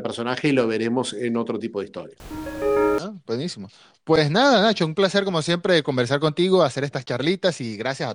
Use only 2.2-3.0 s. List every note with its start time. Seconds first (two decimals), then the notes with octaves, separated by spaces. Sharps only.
2.31 D#4
2.46 C#5
2.62 G#4
2.76 D#4